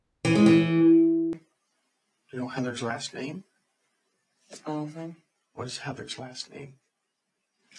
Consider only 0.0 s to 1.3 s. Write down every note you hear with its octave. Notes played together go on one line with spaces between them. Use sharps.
E3
G#3
E3